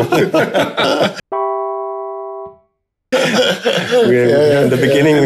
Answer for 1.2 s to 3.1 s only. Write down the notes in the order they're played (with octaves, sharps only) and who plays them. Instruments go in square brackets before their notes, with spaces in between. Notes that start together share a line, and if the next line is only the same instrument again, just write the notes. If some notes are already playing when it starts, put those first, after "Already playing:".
[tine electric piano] G4 E5 G5 B5 C#6